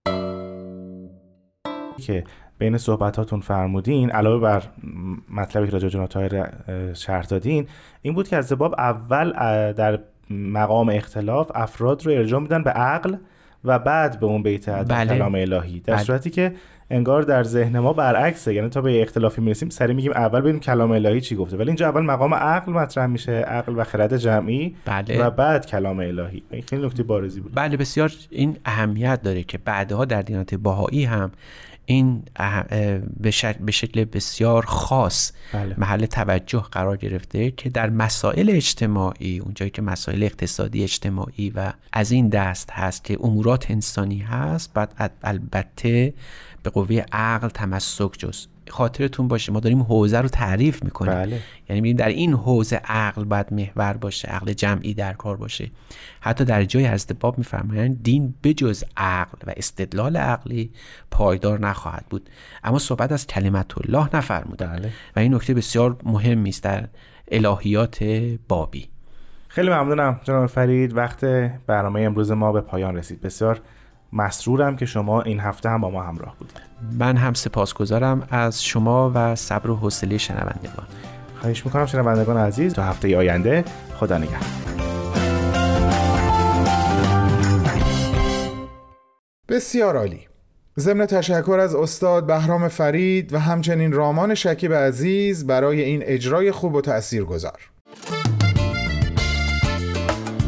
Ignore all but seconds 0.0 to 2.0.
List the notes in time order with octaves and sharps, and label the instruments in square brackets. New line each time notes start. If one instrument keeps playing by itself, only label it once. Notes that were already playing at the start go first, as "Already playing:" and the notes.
[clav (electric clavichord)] F#2 [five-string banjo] D5 E5 F5
[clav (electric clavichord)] D4 C5 [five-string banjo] E4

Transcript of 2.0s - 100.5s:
که بین صحبتاتون فرمودین علاوه بر مطلبی که راجع جناب طاهر شرح دادین این بود که از باب اول در مقام اختلاف افراد رو ارجاع میدن به عقل و بعد به اون بیت بله. کلام الهی در بله. صورتی که انگار در ذهن ما برعکسه یعنی تا به اختلافی می‌رسیم سری میگیم اول ببینیم کلام الهی چی گفته ولی اینجا اول مقام عقل مطرح میشه عقل و خرد جمعی بله. و بعد کلام الهی این خیلی نکته بارزی بود بله بسیار این اهمیت داره که بعدها در دینات باهایی هم این به شکل بسیار خاص بله. محل توجه قرار گرفته که در مسائل اجتماعی اونجایی که مسائل اقتصادی اجتماعی و از این دست هست که امورات انسانی هست بعد البته به قوه عقل تمسک جز خاطرتون باشه. ما داریم حوزه رو تعریف می‌کنیم. بله. یعنی در این حوزه عقل باید محور باشه عقل جمعی در کار باشه. حتی در جای حضرت باب میفرمایند دین بجز عقل و استدلال عقلی پایدار نخواهد بود. اما صحبت از کلمت الله نفرمودن بله. و این نکته بسیار مهم است در الهیات بابی. خیلی ممنونم جناب فرید. وقت برنامه امروز ما به پایان رسید. بسیار مسرورم که شما این هفته هم با ما همراه بودید. من هم سپاسگزارم از شما و صبر و حوصله شنوندگان. خواهش می‌کنم شنوندگان عزیز تا هفته آینده خدا نگهدار. بسیار عالی. ضمن تشکر از استاد بهرام فرید و همچنین رامان شکیب عزیز برای این اجرای خوب و تأثیر گذار